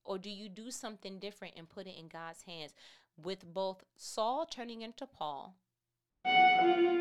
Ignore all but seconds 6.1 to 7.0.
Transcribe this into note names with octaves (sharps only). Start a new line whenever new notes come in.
F#5
F4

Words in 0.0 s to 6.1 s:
Or do you do something different and put it in God's hands? With both Saul turning into Paul